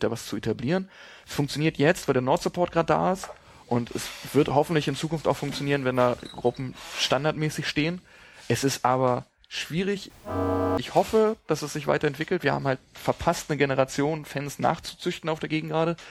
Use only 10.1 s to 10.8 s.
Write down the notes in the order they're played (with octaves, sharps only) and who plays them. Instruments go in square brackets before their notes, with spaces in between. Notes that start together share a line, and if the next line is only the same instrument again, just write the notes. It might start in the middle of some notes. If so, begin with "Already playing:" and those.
[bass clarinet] F#2 [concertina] G#3 B3 E4 G4